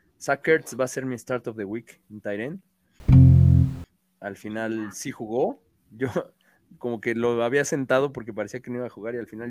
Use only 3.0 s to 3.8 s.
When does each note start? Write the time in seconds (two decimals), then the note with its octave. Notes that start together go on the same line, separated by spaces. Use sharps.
3.08 F2 C3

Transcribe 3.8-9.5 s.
Al final sí jugó. Yo como que lo había sentado porque parecía que no iba a jugar y al final